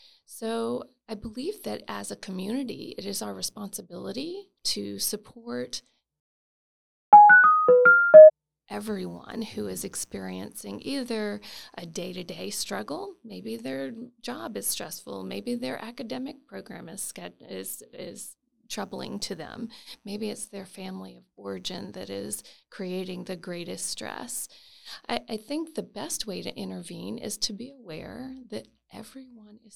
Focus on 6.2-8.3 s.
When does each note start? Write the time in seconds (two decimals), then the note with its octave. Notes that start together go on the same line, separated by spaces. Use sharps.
7.13 G#5
7.29 F#6
7.44 D#6
7.68 B4
7.85 F6
8.14 D#5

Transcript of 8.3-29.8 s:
everyone who is experiencing either a day to day struggle, maybe their job is stressful, maybe their academic program is, is, is troubling to them, maybe it's their family of origin that is creating the greatest stress. I, I think the best way to intervene is to be aware that everyone is